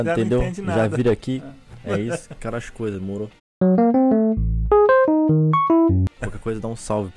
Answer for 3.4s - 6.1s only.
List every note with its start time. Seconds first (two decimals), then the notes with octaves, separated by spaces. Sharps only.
3.61 F#3
3.78 A#3
3.94 C4
4.11 A3
4.37 A1
4.72 G#4
4.89 C5
5.08 D#4
5.29 D#3
5.53 C#6
5.70 E4
5.89 F#2